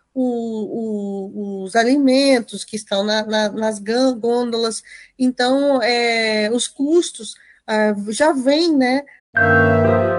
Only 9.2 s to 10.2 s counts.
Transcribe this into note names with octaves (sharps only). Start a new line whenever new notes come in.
G2 D#3 A#3 C#4 C#5 E5 F5 G6
F3 G4 D#6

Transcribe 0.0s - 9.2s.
o, o, os alimentos que estão na, na, nas gôndolas, então é, os custos já vem né,